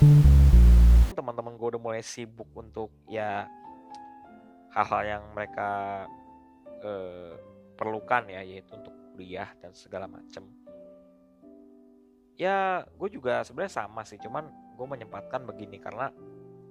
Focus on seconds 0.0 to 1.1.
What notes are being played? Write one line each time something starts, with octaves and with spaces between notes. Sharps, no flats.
D3
C#2
A#1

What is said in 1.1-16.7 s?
Teman-teman gue udah mulai sibuk untuk ya hal-hal yang mereka eh, perlukan ya yaitu untuk kuliah dan segala macem. Ya gue juga sebenarnya sama sih. Cuman gue menyempatkan begini karena